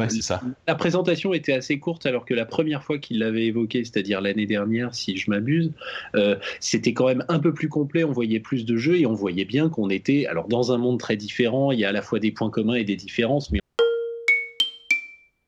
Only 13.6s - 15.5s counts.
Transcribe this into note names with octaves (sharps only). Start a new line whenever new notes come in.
A#4
C#7
G7
D7